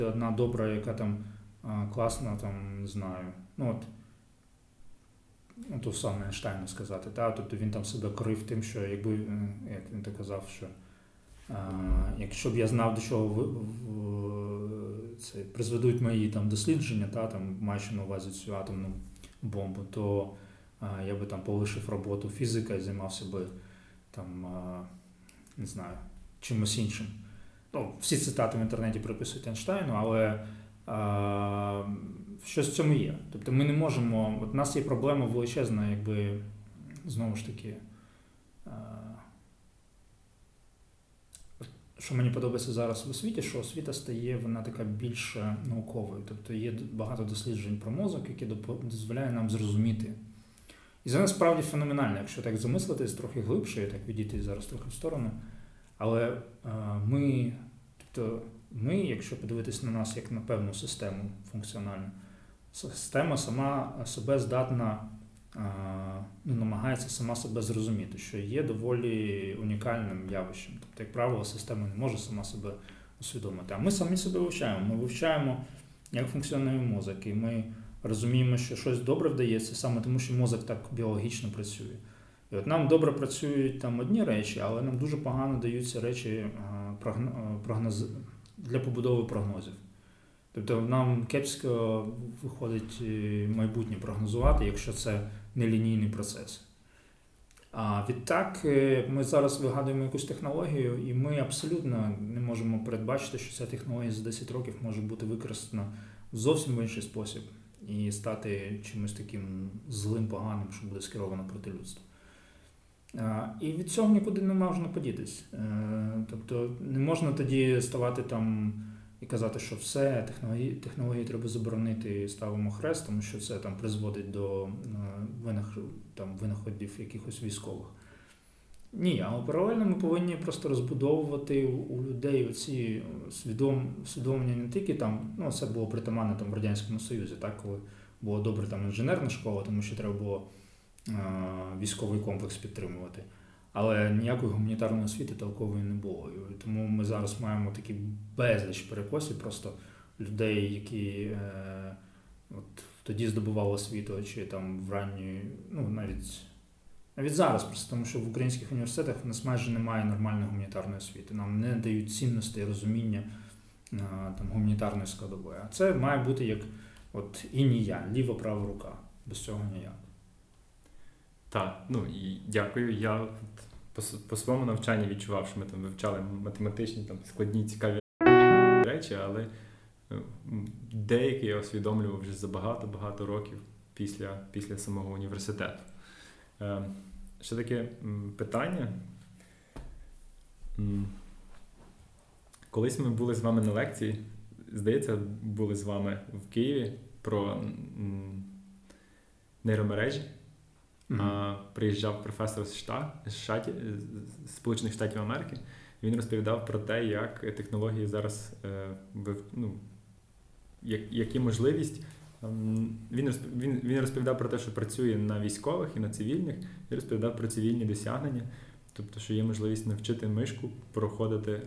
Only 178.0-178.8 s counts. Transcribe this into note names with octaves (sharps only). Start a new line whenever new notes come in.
E4
B2 F#4
G3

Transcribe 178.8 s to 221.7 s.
речі, але е, деякі я усвідомлював вже за багато-багато років після після самого університету. Е, Ще таке питання. Колись ми були з вами на лекції, здається, були з вами в Києві про нейромережі. Mm-hmm. Приїжджав професор з Штаті, з Сполучених Штатів Америки. Він розповідав про те, як технології зараз е, ну, які можливість. Ем, він він, він розповідав про те, що працює на військових і на цивільних, і розповідав про цивільні досягнення, тобто, що є можливість навчити мишку проходити